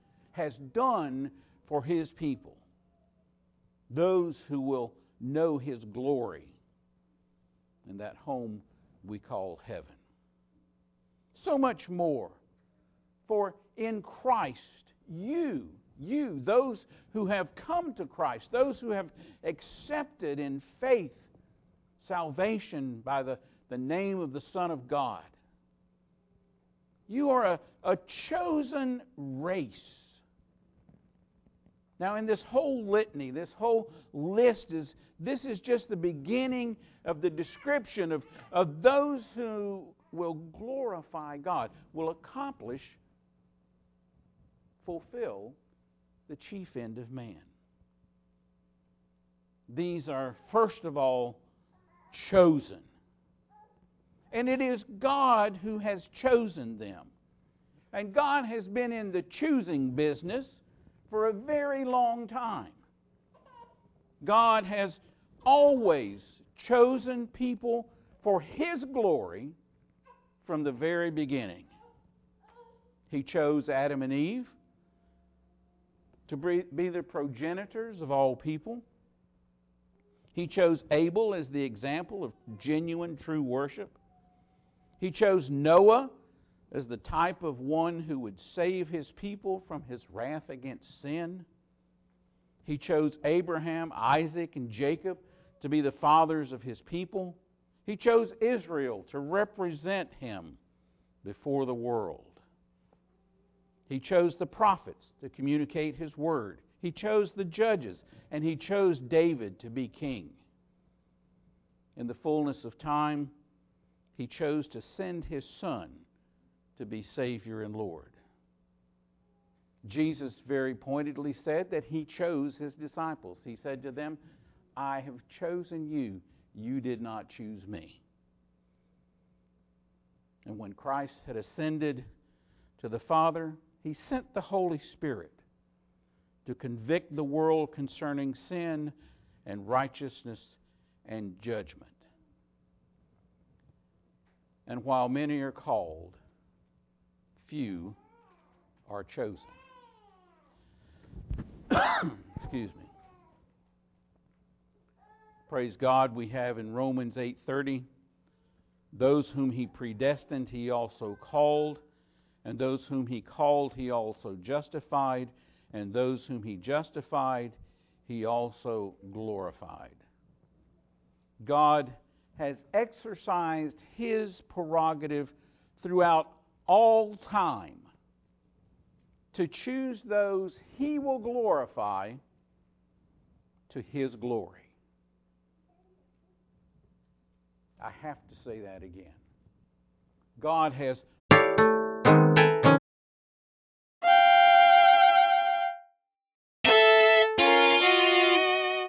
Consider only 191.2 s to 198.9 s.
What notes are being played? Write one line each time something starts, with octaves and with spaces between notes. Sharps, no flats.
E4 G4 A4 C#5 D5 F5
A3
D#3 G#3 B3 C4
A4 B4 E5 G5 G#5 A#5
C3 D#3 F3 C#4
F5 G5
A4 E5
C#4 F4 A#4
F#4 D#5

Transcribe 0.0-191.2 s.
has done for His people, those who will know His glory in that home we call heaven. So much more. For in Christ, you, you, those who have come to Christ, those who have accepted in faith salvation by the, the name of the Son of God, you are a, a chosen race. Now, in this whole litany, this whole list is this is just the beginning of the description of, of those who will glorify God, will accomplish, fulfill the chief end of man. These are, first of all, chosen. And it is God who has chosen them. And God has been in the choosing business for a very long time. God has always chosen people for His glory from the very beginning. He chose Adam and Eve to be the progenitors of all people. He chose Abel as the example of genuine, true worship. He chose Noah as the type of one who would save his people from his wrath against sin. He chose Abraham, Isaac, and Jacob to be the fathers of his people. He chose Israel to represent him before the world. He chose the prophets to communicate his word. He chose the judges, and he chose David to be king. In the fullness of time, he chose to send his Son to be Savior and Lord. Jesus very pointedly said that he chose his disciples. He said to them, I have chosen you, you did not choose me. And when Christ had ascended to the Father, he sent the Holy Spirit to convict the world concerning sin and righteousness and judgment. And while many are called, few are chosen. Excuse me. Praise God, we have in Romans 8:30 those whom he predestined he also called, and those whom he called he also justified, and those whom he justified he also glorified. God has exercised his prerogative throughout all time to choose those he will glorify to his glory. I have to say that again. God has